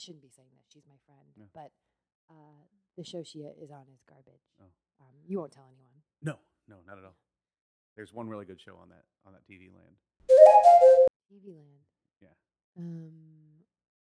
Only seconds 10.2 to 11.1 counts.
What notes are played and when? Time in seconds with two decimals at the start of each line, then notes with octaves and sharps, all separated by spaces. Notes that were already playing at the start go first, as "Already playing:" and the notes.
10.29 C5
10.38 D#5
10.46 G#5
10.64 F5
10.81 C5